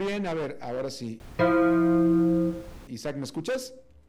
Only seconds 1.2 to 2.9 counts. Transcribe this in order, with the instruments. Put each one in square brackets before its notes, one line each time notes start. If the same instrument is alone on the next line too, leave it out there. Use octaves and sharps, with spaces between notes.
[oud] F3 E4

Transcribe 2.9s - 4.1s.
Isaac, ¿me escuchas?